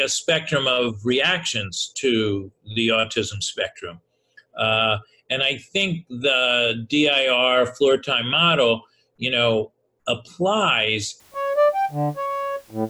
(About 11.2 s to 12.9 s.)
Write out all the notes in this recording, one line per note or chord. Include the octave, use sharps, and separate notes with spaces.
C#5
D5
G5
D3
C#5
A2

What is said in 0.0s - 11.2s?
a spectrum of reactions to the autism spectrum. Uh, and I think the DIR floor time model, you know, applies